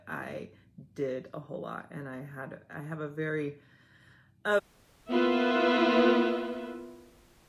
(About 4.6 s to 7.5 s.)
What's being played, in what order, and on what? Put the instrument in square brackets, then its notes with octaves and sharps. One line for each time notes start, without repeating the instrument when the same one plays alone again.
[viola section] A#3 B3 E4 F4 B4 E5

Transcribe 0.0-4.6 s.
I did a whole lot, and I had I have a very a